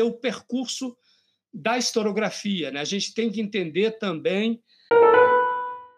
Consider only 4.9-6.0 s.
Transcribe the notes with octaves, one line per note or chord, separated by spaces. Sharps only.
A#4
A4
B4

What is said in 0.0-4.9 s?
o percurso da historiografia, né? A gente tem que entender também